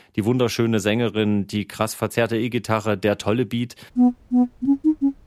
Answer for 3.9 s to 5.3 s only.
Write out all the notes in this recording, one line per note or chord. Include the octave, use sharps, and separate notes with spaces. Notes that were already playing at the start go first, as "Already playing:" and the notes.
B3
B3
B3
C#4
D#4
C#4